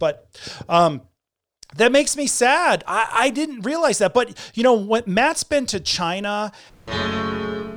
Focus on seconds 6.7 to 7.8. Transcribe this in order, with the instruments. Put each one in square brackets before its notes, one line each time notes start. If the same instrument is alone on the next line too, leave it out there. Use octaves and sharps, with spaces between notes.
[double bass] F#1 A3 [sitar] A2 G#3